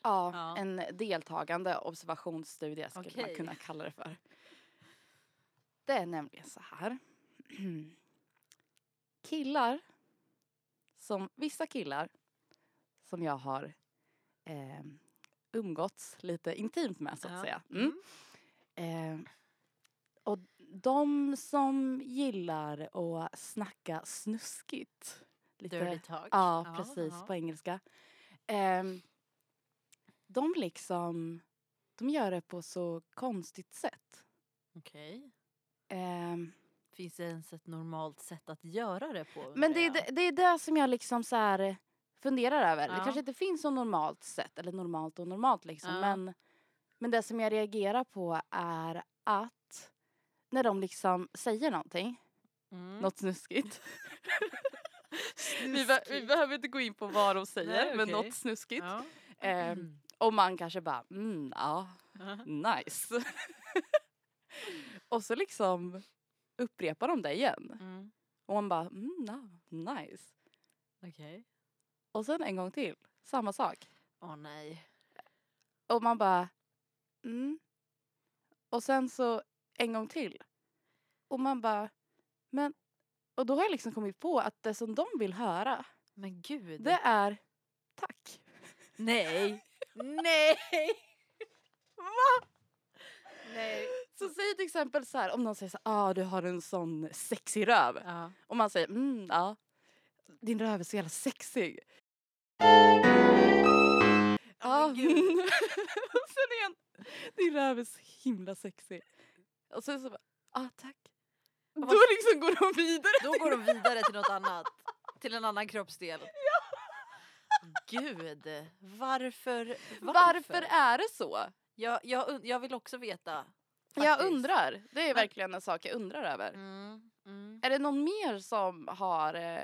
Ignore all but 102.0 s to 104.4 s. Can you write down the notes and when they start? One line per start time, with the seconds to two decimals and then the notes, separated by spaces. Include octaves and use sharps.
102.61 G#2 A4 F5
103.03 C#2 F#3 B3 B4 A#6
103.35 G4
103.66 D#6 E6
104.01 G#2